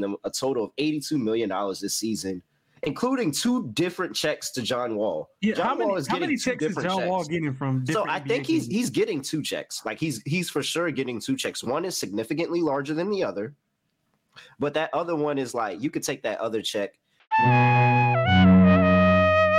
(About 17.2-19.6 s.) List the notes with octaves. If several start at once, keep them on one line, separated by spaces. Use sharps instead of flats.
A5
B2
G#5
E5
F#2 F#5
E5
D#5
E5
D#5